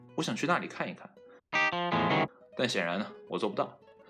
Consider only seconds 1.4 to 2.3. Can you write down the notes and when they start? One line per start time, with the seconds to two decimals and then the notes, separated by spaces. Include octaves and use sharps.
1.54 D#4 G4
1.73 F3
1.92 E2 A2 F3 G#3
2.09 C#2 C3 D#3 E3 F#3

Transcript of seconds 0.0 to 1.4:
我想去那里看一看，